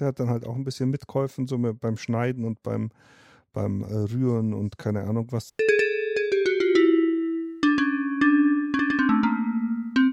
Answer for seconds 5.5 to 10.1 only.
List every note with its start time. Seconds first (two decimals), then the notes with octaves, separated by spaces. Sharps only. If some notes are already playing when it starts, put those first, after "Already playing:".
5.59 A4
5.69 G#4
5.79 A4
6.16 G#4
6.32 G4
6.46 F#4
6.60 F4
6.75 E4
7.63 D4
7.78 C#4
8.21 D4
8.74 C#4
8.79 D4
8.90 D4
8.99 C4
9.09 A3
9.23 A#3
9.96 C4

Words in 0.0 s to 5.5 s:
Der hat dann halt auch ein bisschen mitgeholfen, so beim Schneiden und beim, beim äh, Rühren und keine Ahnung was.